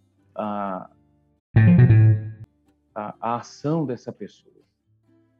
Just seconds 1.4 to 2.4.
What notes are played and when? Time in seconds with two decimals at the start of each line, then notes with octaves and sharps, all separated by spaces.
1.56 A2
1.67 F3
1.78 B2
1.89 A2